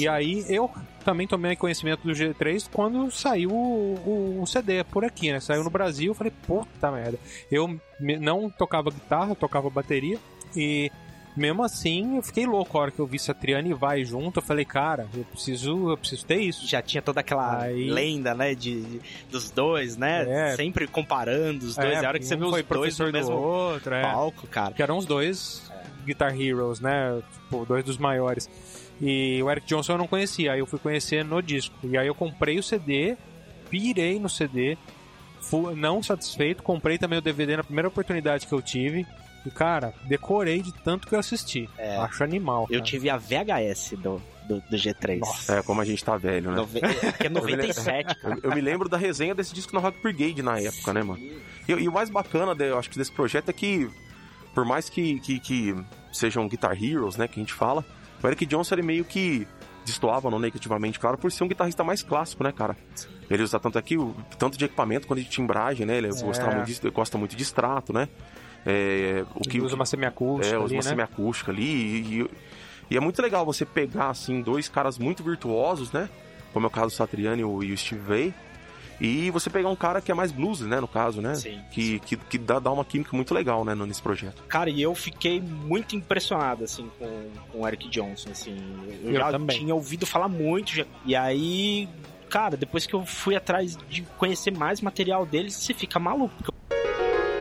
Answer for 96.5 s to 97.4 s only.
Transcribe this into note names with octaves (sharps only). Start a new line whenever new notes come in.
A#4 C#5
G#4 B4
F#4 A#4
F4 G#4